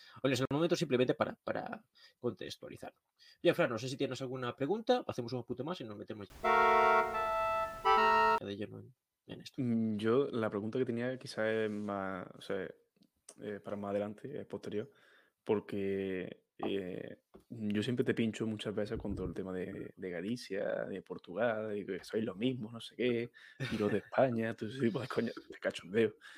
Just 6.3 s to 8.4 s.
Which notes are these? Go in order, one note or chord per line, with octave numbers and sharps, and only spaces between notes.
A3 F#4 A#4 E5 F5
E5 A5
G4 A4 B5
A3 A#5 E6 F6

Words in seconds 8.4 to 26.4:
ya de lleno en, esto. Yo, la pregunta que tenía quizás es más, o sea, eh, para más adelante, posterior, porque eh, yo siempre te pincho muchas veces con todo el tema de, de Galicia, de Portugal, y que sois lo mismo, no sé qué, y los de España, todo ese tipo de coña, de cachondeo,